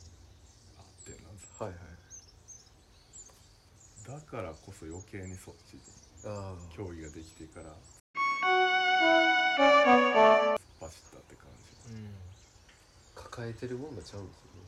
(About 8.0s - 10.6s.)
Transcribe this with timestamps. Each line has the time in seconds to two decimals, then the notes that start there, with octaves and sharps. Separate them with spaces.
8.17 C#6
8.45 F#4 F#5
9.02 E4
9.59 C#4 D5
9.86 B3 C#5
10.15 A3 D5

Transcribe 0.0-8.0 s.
あってなはいはいだからこそ余計にそっちにああ。競技ができてから突っ